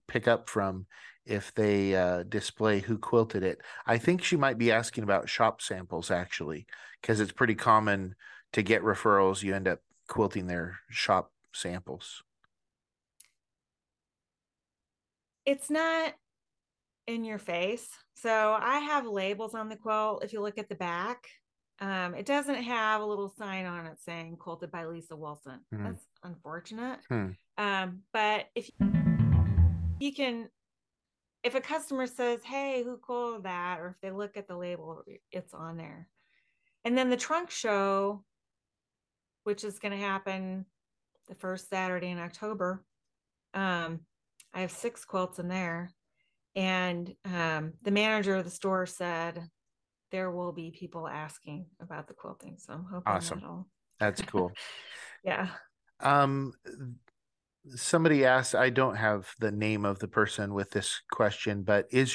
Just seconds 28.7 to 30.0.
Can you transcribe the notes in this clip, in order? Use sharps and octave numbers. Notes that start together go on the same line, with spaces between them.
G3 B3
E3 A3
E3 A3
A2 D3
E2 A2
G2
E2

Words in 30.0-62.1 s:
you can if a customer says, Hey, who called that? Or if they look at the label, it's on there. And then the trunk show, which is going to happen the first Saturday in October. Um, I have six quilts in there. And um, the manager of the store said there will be people asking about the quilting. So I'm hoping awesome. That's cool. yeah. Um, somebody asked i don't have the name of the person with this question but is